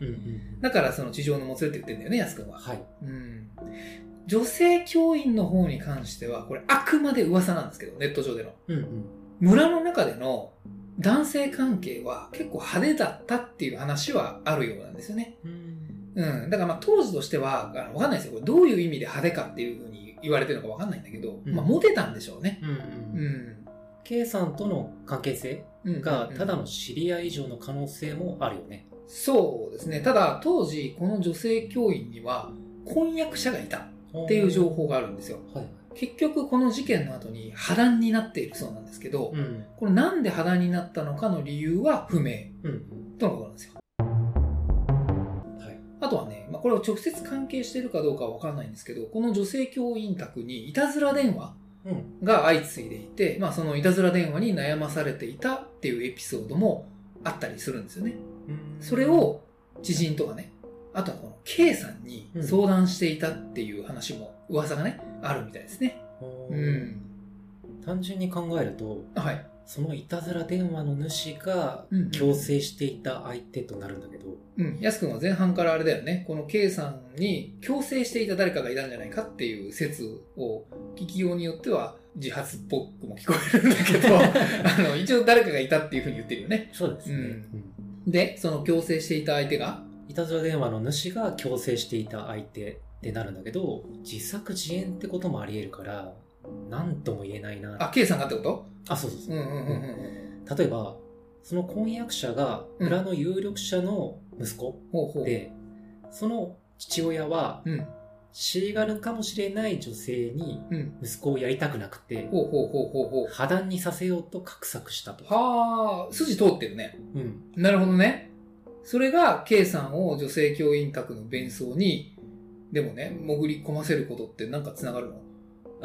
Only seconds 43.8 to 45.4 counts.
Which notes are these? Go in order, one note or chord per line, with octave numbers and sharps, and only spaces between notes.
A#2
D2
G1
C#3
G2